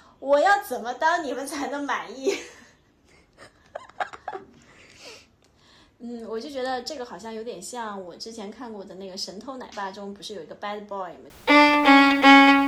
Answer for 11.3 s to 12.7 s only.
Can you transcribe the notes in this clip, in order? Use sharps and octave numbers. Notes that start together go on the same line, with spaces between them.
D4
C#4
C#4